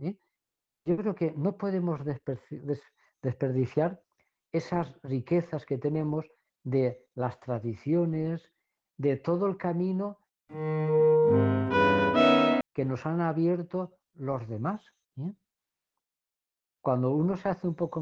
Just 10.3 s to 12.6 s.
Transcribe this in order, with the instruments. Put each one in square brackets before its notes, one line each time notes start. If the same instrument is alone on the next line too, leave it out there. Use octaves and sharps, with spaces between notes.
[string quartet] D#3
[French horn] A#4
[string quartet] G#2 C3
[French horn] E2 [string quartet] G2 C#3 [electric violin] B4
[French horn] D#3 [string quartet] B3 C#4 D#4 [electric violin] E5